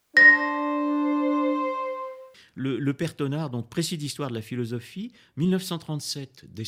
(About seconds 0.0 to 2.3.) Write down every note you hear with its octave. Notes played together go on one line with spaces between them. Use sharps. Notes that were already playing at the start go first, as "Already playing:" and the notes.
D4 C5 A#6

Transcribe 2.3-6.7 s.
Le, Père Tonard, donc précis d'histoire de la philosophie, 1937